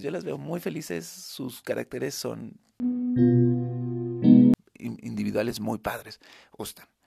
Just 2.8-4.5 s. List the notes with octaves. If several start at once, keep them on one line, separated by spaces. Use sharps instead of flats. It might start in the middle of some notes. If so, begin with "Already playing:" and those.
Already playing: B3
B2 B3 F4
C3 F3 G#3 B3 D#4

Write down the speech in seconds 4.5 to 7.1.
individuales muy padres. Gustan.